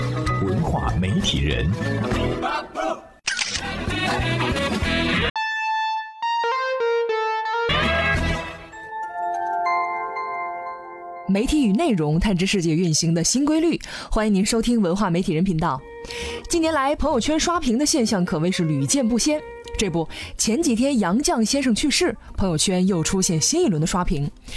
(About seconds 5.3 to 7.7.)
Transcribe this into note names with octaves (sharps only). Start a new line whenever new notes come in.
A5
A#5
A#4
C5
A#4
A4
A4
A#4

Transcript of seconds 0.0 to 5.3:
文化媒体人。